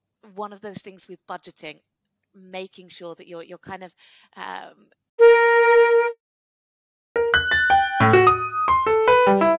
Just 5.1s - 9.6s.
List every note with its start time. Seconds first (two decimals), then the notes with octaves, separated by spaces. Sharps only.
5.19 A#4
7.16 A#4
7.34 F#6
7.51 A6
7.70 G5
8.00 A2
8.13 F#4
8.27 D#6
8.68 C6
8.86 A4
9.08 B4
9.27 G3
9.41 E4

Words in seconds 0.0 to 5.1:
one of those things with budgeting, making sure that you're you're kind of um,